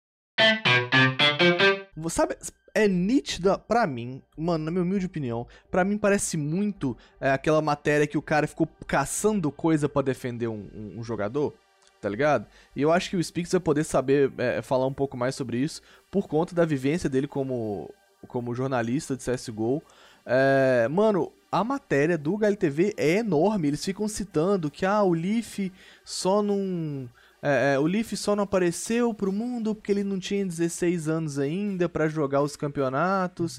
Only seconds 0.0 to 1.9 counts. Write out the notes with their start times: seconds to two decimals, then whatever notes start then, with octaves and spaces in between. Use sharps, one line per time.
0.40 A3
0.67 B2
0.94 C3
1.21 D3
1.41 F3
1.61 G3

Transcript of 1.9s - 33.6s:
sabe, é nítida para mim, mano, na minha humilde opinião, para mim parece muito é, aquela matéria que o cara ficou caçando coisa para defender um, um, um jogador tá ligado? E eu acho que o Spix vai poder saber é, falar um pouco mais sobre isso por conta da vivência dele como, como jornalista de CSGO. É, mano, a matéria do HLTV é enorme, eles ficam citando que ah, o Leaf só não é, é, o Leaf só não apareceu pro mundo porque ele não tinha 16 anos ainda para jogar os campeonatos.